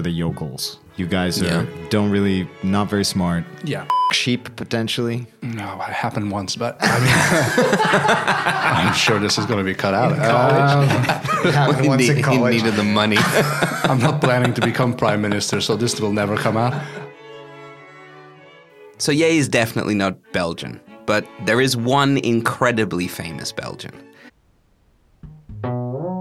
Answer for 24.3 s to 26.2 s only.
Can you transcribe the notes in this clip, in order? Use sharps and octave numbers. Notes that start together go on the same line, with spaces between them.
D#3
G#2
B2
F#3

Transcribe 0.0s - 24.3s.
the yokels? You guys are Yeah. don't really not very smart. Yeah. Sheep potentially. No, it happened once, but I mean, I'm sure this is going to be cut out. Uh, Happened he, once need- in he needed the money. I'm not planning to become prime minister, so this will never come out. So Ye is definitely not Belgian, but there is one incredibly famous Belgian.